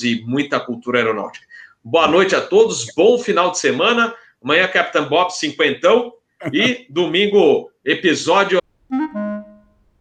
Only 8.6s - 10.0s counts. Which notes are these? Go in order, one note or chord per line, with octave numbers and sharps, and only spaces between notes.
C4
D#4
G#3